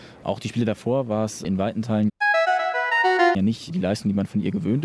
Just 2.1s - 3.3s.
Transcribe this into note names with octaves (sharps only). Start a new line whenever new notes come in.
G#5
E5
F#5
E5
B4
A#5
F#4
F4